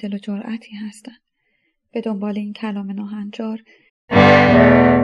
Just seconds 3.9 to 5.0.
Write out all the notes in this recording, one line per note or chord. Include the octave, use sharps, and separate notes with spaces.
G2 D3 G3 B3
E2 B2 A3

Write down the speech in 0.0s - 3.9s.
دل و جرأتی هستند. به دنبال این کلام ناهنجار